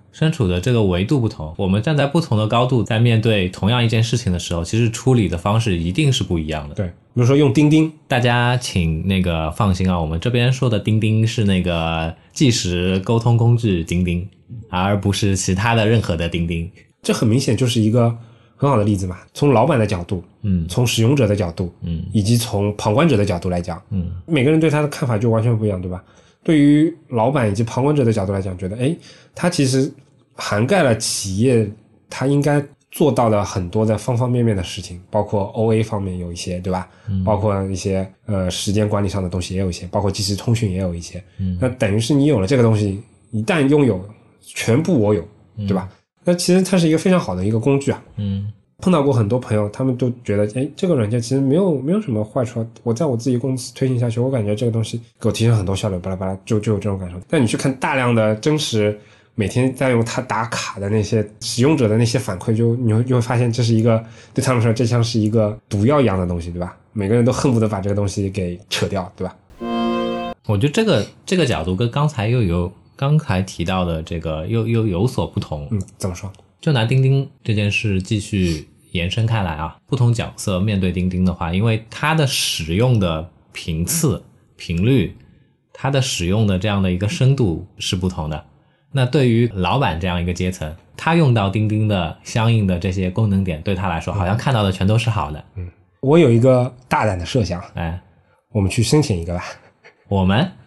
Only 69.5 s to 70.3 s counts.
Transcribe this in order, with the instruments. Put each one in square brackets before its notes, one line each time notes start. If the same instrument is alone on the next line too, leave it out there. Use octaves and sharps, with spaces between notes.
[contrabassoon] A#2 [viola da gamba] F3 C5 [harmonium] A#3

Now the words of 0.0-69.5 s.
身处的这个维度不同，我们站在不同的高度，在面对同样一件事情的时候，其实处理的方式一定是不一样的。对，比如说用钉钉，大家请那个放心啊，我们这边说的钉钉是那个计时沟通工具钉钉，而不是其他的任何的钉钉。这很明显就是一个很好的例子嘛。从老板的角度，嗯从使用者的角度，嗯以及从旁观者的角度来讲，嗯每个人对他的看法就完全不一样，对吧？对于老板以及旁观者的角度来讲，觉得哎，他其实涵盖了企业 他应该做到的很多的方方面面的事情，包括 O A 方面有一些，对吧？包括一些呃时间管理上的东西也有一些，包括即时通讯也有一些。嗯那等于是你有了这个东西，一旦拥有，全部我有，对吧？那其实它是一个非常好的一个工具啊。嗯碰到过很多朋友，他们都觉得，哎，这个软件其实没有没有什么坏处啊。我在我自己公司推行下去，我感觉这个东西给我提升很多效率，巴拉巴拉，就就有这种感受。但你去看大量的真实每天在用它打卡的那些使用者的那些反馈，就你会就会发现，这是一个对他们说，这像是一个毒药一样的东西，对吧？每个人都恨不得把这个东西给扯掉，对吧？